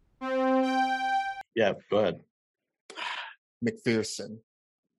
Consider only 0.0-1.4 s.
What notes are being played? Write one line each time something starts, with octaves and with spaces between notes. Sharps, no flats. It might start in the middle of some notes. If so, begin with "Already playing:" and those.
C4
G5